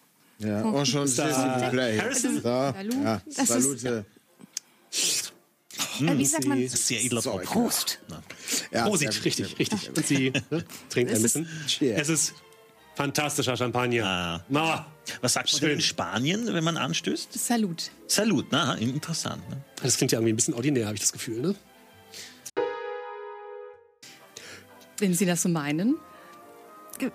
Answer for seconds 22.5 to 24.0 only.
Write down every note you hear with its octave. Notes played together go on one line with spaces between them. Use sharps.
G#4 A#4 B4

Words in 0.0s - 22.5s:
Ja, und schon. Harrison? So, Salut. ja, Das ist- Salute. Äh, wie sagt man? Das ist sehr edler Tropfen. Prost. Ja, Prosit, sehr gut, richtig, richtig. Und sie ne, trinkt ein Es ist- bisschen. Cheers. Es ist fantastischer Champagner. Ah. Na, Was sagt man denn in Spanien, wenn man anstößt? Salut. Salut, na, interessant. Ne? das klingt ja irgendwie ein bisschen ordinär, habe ich das Gefühl, ne?